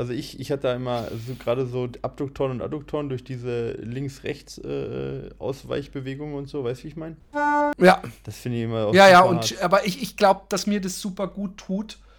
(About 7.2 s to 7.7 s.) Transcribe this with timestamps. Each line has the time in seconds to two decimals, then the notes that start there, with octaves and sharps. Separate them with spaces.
7.35 D4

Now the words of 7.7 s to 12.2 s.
Ja, Das finde ich immer auch ja, ja, und hart. aber ich, ich glaube, dass mir das super gut tut,